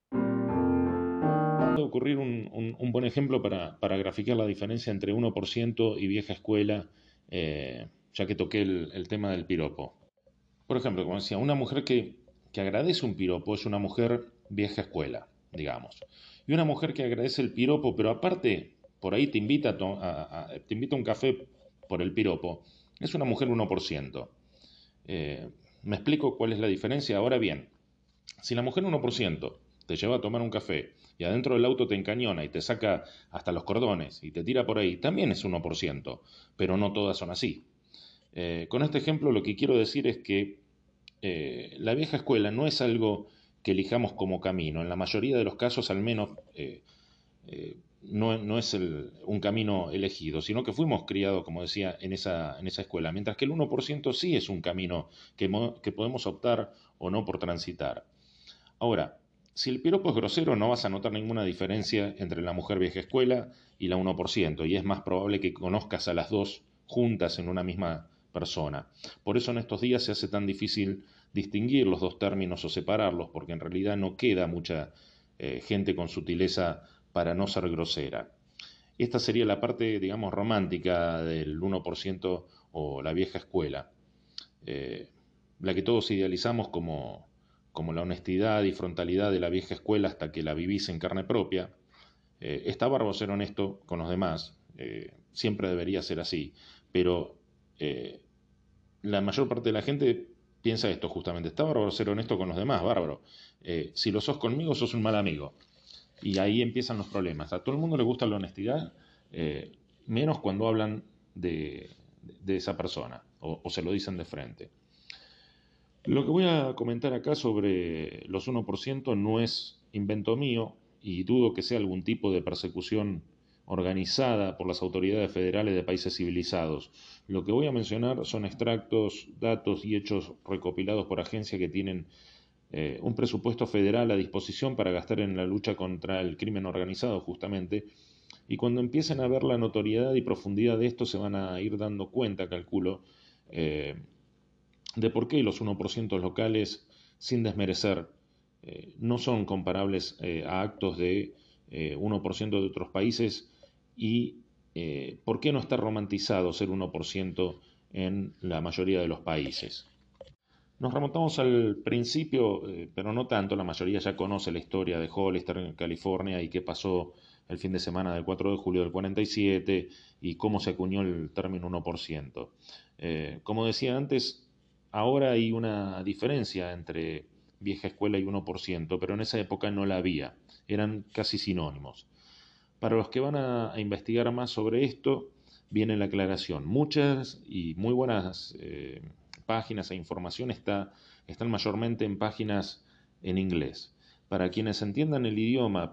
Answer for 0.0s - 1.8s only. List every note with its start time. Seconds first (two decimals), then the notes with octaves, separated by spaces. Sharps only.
0.12 A#2 G3 C4
0.48 F2 C3 F3 A#3
0.85 F3 A3 C4
1.22 D#3 A#3 D4
1.58 C3 F3 A#3 D#4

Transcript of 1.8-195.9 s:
de ocurrir un, buen ejemplo para, graficar la diferencia entre 1% y vieja escuela, eh, ya que toqué el, tema del piropo. Por ejemplo, como decía, una mujer que, agradece un piropo es una mujer vieja escuela, digamos. Y una mujer que agradece el piropo, pero aparte, por ahí te invita te invita a un café por el piropo, es una mujer 1%. Eh, me explico cuál es la diferencia. Ahora bien, si la mujer 1% te lleva a tomar un café y adentro del auto te encañona y te saca hasta los cordones y te tira por ahí, también es 1%, pero no todas son así. Eh, con este ejemplo lo que quiero decir es que eh, la vieja escuela no es algo que elijamos como camino. En la mayoría de los casos, al menos, eh, no, es un camino elegido, sino que fuimos criados, como decía, en esa, en esa escuela, mientras que el 1% sí es un camino que, que podemos optar o no por transitar. Ahora, si el piropo es grosero, no vas a notar ninguna diferencia entre la mujer vieja escuela y la 1%, y es más probable que conozcas a las dos juntas en una misma persona. Por eso en estos días se hace tan difícil distinguir los dos términos o separarlos, porque en realidad no queda mucha eh, gente con sutileza para no ser grosera. Esta sería la parte, digamos, romántica del 1% o la vieja escuela, eh, la que todos idealizamos como, como, la honestidad y frontalidad de la vieja escuela hasta que la vivís en carne propia. Eh, está bárbaro ser honesto con los demás, siempre debería ser así, pero la mayor parte de la gente piensa esto justamente, está bárbaro ser honesto con los demás, bárbaro. si lo sos conmigo, sos un mal amigo. Y ahí empiezan los problemas. A todo el mundo le gusta la honestidad, eh, menos cuando hablan de, esa persona o, se lo dicen de frente. Lo que voy a comentar acá sobre los 1% no es invento mío y dudo que sea algún tipo de persecución organizada por las autoridades federales de países civilizados. Lo que voy a mencionar son extractos, datos y hechos recopilados por agencias que tienen eh, un presupuesto federal a disposición para gastar en la lucha contra el crimen organizado justamente. Y cuando empiecen a ver la notoriedad y profundidad de esto, se van a ir dando cuenta, calculo, eh, de por qué los 1% locales, sin desmerecer, eh, no son comparables a actos de 1% de otros países y por qué no está romantizado ser 1% en la mayoría de los países. Nos remontamos al principio, eh, pero no tanto, la mayoría ya conoce la historia de Hollister en California y qué pasó el fin de semana del 4 de julio del 47 y cómo se acuñó el término 1%. Eh, como decía antes, ahora hay una diferencia entre vieja escuela y 1%, pero en esa época no la había, eran casi sinónimos. Para los que van a, investigar más sobre esto, viene la aclaración. Muchas y muy buenas eh, páginas e información está, están mayormente en páginas en inglés. Para quienes entiendan el idioma,